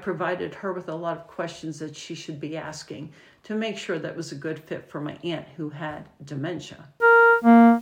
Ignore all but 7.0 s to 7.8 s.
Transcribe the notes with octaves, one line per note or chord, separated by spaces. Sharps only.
A#4
A#3